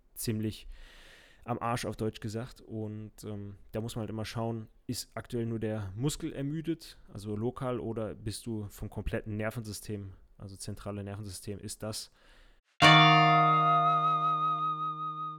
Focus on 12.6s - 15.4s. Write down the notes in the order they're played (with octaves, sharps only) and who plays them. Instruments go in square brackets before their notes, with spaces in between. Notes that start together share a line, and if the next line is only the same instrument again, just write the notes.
[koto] D#3 F#4 D5 [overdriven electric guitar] F5 [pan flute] D#6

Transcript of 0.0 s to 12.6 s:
ziemlich am Arsch auf Deutsch gesagt. Und ähm, da muss man halt immer schauen, ist aktuell nur der Muskel ermüdet, also lokal, oder bist du vom kompletten Nervensystem, also zentrale Nervensystem, ist das